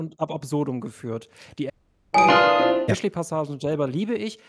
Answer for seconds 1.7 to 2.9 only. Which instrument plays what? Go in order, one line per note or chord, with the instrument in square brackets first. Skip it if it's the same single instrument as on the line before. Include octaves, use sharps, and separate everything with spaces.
[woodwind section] A#2 E3 D#6 [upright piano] F#3 G3 [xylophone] G#5 D7
[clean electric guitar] D4 F4 [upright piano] F6 F#6
[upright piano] F3 C4 E4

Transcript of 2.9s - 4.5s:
Ashley-Passagen selber liebe ich.